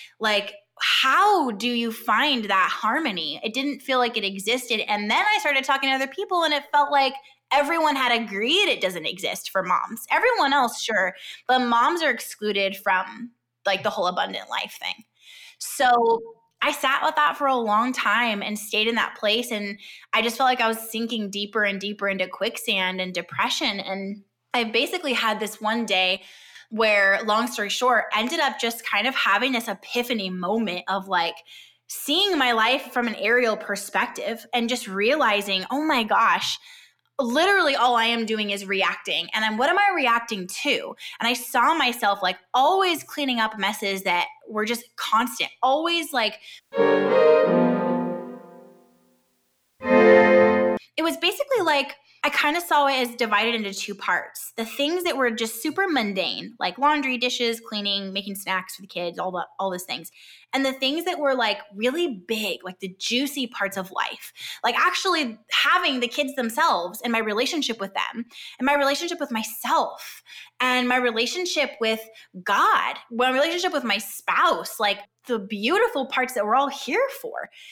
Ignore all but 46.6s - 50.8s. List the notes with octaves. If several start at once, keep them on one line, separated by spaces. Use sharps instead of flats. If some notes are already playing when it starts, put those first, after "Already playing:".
D3 G3 A#4 C#5
A#4 C5 D#5
F3 G3 B3
G#3 B3 F4 A4 C5 D#5